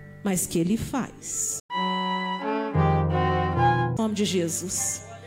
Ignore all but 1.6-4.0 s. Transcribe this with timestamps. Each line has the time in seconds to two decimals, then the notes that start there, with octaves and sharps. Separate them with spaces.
1.73 F#3 B5
2.41 A3 C#4
2.73 F2 D#3 G#3 G4 C7
3.10 C4 F#4
3.55 B2 C4 F4 B4 G#5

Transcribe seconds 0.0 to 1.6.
mas que Ele faz.